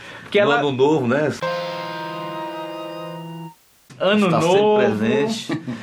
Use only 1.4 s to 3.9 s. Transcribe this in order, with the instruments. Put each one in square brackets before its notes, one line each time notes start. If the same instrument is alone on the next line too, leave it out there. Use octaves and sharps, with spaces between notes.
[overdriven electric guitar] E3 F4 [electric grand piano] C5 [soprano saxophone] D#5 [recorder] A#5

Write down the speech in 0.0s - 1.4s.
Porque no ela. ano novo, né?